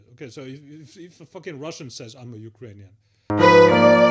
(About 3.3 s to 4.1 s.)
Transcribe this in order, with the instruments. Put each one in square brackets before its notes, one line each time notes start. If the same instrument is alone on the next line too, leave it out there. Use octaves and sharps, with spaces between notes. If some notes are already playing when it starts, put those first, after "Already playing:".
Already playing: [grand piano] G#2
[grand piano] F3 [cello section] B4
[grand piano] A#3 [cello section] D5